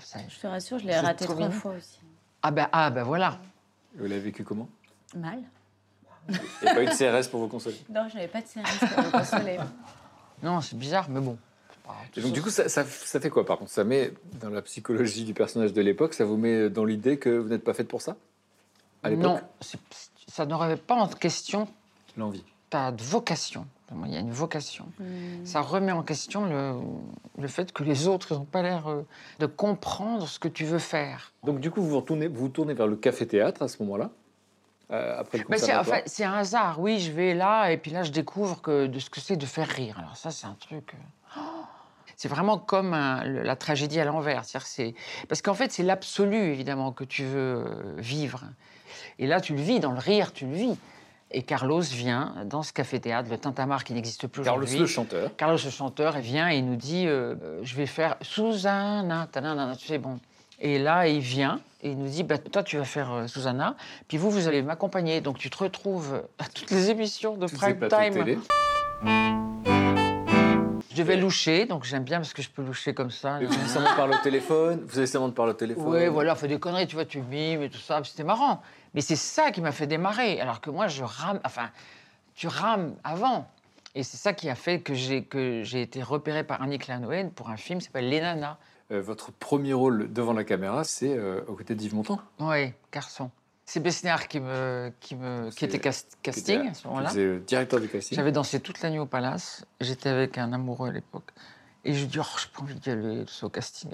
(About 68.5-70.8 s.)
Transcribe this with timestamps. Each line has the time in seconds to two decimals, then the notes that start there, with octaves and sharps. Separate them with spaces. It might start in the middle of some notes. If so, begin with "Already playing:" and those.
Already playing: D5
69.02 A2 A3
69.65 G2 D3 G3 B3 B4
69.96 A4
70.28 A2 E3 G3 B3 E4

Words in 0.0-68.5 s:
ça. Je te rassure, je l'ai raté trois fois aussi. Ah, ben ah, ben voilà. Vous l'avez vécu comment Mal. Et pas eu de CRS pour vous consoler. Non, je n'avais pas de service pour me consoler. Non, c'est bizarre, mais bon. Et donc, du coup, ça, ça- ça fait quoi, par contre? Ça met, dans la psychologie du personnage de l'époque, ça vous met dans l'idée que vous n'êtes pas faite pour ça? À l'époque? Non, ça ne remet pas en question L'envie. Ta vocation. Pour moi, Il y a une vocation. Ça remet en question le, le fait que les autres n'ont pas l'air euh, de comprendre ce que tu veux faire. Donc, du coup, vous vous retournez, vous vous tournez vers le café-théâtre à ce moment-là, euh, après le Mais c'est un hasard. Oui, je vais là et puis là, je découvre que, de ce que c'est de faire rire. Alors ça, c'est un truc. euh, oh c'est vraiment comme un- le- la tragédie à l'envers. C'est- Parce qu'en fait, c'est l'absolu, évidemment, que tu veux euh, vivre. Et là, tu le vis, dans le rire, tu le vis. Et Carlos vient dans ce café-théâtre, le Tintamarre qui n'existe plus Carlos aujourd'hui. le chanteur. Carlos le chanteur, il vient et il nous dit euh, euh, Je vais faire Susanna, tanana, tu sais, bon. Et là, il vient et il nous dit bah, Toi, tu vas faire euh, Susanna, puis vous, vous allez m'accompagner. Donc, tu te retrouves à toutes les émissions de prime time.